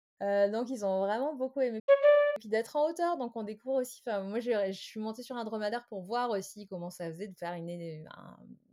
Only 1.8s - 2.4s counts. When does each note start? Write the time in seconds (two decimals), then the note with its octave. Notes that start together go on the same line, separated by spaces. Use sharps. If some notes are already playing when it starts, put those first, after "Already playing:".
1.88 C#5
2.03 D5